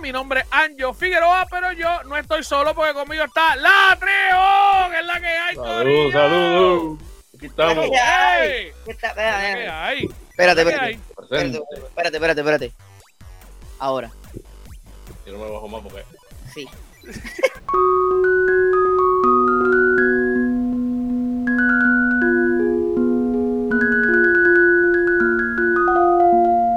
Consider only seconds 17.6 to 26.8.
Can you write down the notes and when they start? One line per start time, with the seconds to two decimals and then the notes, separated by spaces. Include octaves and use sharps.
17.69 C#6
17.74 F#4 D#6
18.11 F#4
18.24 F#6
18.48 F#4 G#6
18.73 D#6
18.85 F#4
18.99 C#6
19.23 B3 D#6
19.48 F6
19.61 F#4 F6
19.73 F#6
19.98 B3 G#6
20.36 B3
20.73 B3
21.10 B3
21.47 B3 G#6
21.58 F#6
21.69 F6
21.81 B3 F#6
22.11 F#6
22.22 F4 G#6
22.59 G#4
22.97 B3
23.34 G#4
23.71 A#3 F#6
23.81 G#6
23.92 F#6
24.03 G#6
24.09 F4
24.14 F#6
24.24 G#6
24.35 F#6
24.45 F4 G#6
24.56 F#6
24.84 F4
24.94 G#6
25.07 F#6
25.20 A#3 F6
25.39 G#6
25.58 F4 F#6
25.76 D#6
25.88 F#5
25.95 F4 F5
26.20 F5
26.33 A#3
26.45 F5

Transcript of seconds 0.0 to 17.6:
Mi nombre es Anjo Figueroa, pero yo no estoy solo porque conmigo está la Treo, que es la que hay. Saludos, saludos. Aquí estamos. ¿Qué hay? ¿Qué está? Espera, ¿Qué hay? Espérate, ¿Qué espérate? Presente. espérate, espérate, espérate. Ahora, Yo no me bajo más porque. sí.